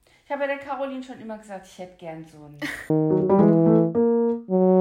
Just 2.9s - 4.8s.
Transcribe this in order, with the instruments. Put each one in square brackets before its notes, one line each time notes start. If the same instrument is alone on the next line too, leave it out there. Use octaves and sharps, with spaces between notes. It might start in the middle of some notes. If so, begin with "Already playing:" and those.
Already playing: [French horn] D#3
[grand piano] F#3
F#3
G3
[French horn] E3 [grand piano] G#3
[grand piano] A3
A#3
[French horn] F#3